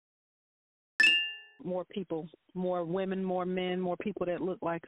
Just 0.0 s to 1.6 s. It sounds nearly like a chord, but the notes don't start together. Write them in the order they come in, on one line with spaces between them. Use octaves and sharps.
A6 E7 F7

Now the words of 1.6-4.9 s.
more people, more women, more men, more people that look like